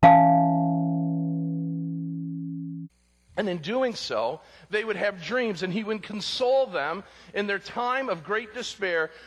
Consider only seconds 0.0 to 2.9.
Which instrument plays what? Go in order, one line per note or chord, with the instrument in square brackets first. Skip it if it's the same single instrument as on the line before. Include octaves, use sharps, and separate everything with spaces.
[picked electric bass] E3 C#4 [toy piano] F5 A5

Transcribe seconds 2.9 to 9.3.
And in doing so, they would have dreams, and he would console them in their time of great despair